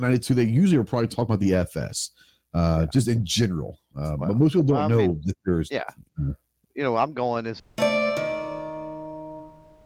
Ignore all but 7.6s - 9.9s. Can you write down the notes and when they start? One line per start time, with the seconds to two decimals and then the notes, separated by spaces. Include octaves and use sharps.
7.78 A3 C5 D5
8.17 D#3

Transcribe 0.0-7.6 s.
92, they usually are probably talking about the FS, uh, just in general. Uh, but most people don't I know mean, that there's. yeah. You know, I'm going. Is